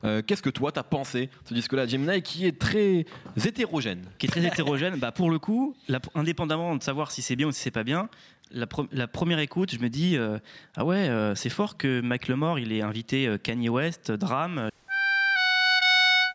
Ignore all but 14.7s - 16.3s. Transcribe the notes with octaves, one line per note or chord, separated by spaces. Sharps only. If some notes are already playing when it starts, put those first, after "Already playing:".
G5
F#5
F#5